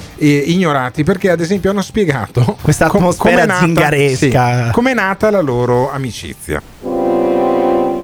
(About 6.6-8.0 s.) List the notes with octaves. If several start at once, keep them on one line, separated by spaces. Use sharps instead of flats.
C#3 G3 B3 C4 F4